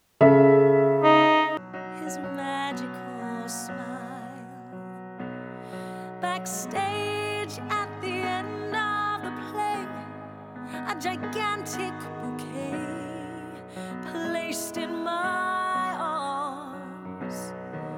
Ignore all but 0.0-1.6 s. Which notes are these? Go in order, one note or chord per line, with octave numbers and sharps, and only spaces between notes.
C#3 A4 E5
D#4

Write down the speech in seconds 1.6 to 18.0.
his magical smile. Backstage at the end of the play, a gigantic in my arms.